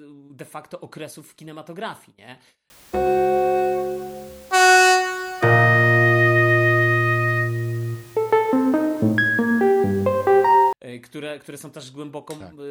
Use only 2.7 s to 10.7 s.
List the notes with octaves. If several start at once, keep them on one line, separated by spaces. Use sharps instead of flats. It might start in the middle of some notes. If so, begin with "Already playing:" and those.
C#2 F#4 C5
F#4
A#2 D#5
A4
A4
C4
D#4
A2
G#6
A#3
G4
G2
C5
G4
A#5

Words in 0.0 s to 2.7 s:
y, de facto okresów w kinematografii, nie?